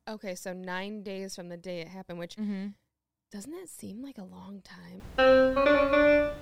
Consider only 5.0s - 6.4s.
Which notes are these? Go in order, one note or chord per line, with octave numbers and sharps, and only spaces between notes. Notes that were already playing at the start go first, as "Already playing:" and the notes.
C4
C#4
D4
C#4
D4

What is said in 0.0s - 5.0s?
Okay, so 9 days from the day it happened, which Mm-hmm. doesn't that seem like a long time?